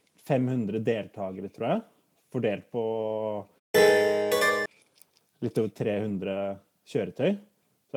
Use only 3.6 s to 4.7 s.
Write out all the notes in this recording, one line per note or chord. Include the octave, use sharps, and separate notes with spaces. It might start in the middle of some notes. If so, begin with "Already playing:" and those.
G#2 D#3 G#3 A4 B4
B4 C#5
C5 D5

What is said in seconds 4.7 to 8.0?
litt over 300 kjøretøy. Så